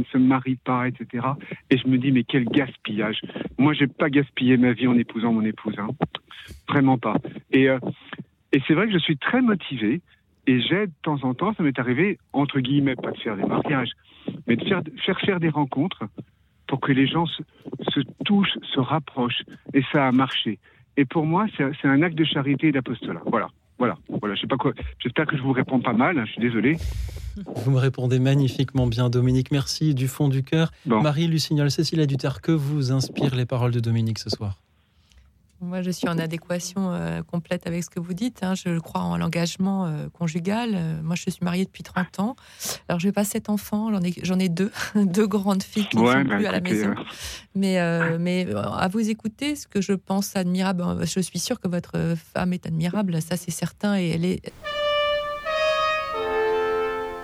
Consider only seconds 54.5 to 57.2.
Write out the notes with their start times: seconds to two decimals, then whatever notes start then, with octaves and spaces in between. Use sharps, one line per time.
54.64 D5
55.44 C#5 D#5
56.13 C4 F4 A4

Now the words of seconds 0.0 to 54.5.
ne se marient pas, etc. Et je me dis, mais quel gaspillage. Moi, j'ai pas gaspillé ma vie en épousant mon épouse. hein. Vraiment pas. Et, et c'est vrai que je suis très motivé. Et j'aide de temps en temps, ça m'est arrivé, entre guillemets, pas de faire des mariages, mais de faire, faire faire des rencontres pour que les gens se, se touchent, se rapprochent. Et ça a marché. Et pour moi, c'est un acte de charité et d'apostolat. Voilà. Voilà. Voilà. Je sais pas quoi. J'espère que je vous réponds pas mal. hein, je suis désolé. Vous me répondez magnifiquement bien, Dominique. Merci du fond du cœur. Bon. Marie Lucignol, Cécile Duterre, que vous inspirent les paroles de Dominique ce soir Moi, je suis en adéquation euh, complète avec ce que vous dites. hein. Je crois en l'engagement euh, conjugal. Euh, moi, je suis mariée depuis 30 ans. Alors, je n'ai pas sept enfants, j'en ai, j'en ai deux, deux grandes filles qui ne Ouais, sont bah, plus à la maison. euh, Mais, mais à vous écouter, ce que je pense admirable, je suis sûre que votre femme est admirable, ça c'est certain, et elle est